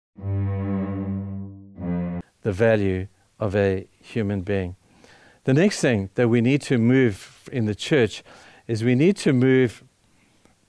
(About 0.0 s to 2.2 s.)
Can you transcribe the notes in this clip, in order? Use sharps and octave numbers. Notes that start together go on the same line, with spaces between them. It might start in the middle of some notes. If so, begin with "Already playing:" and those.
G2
F2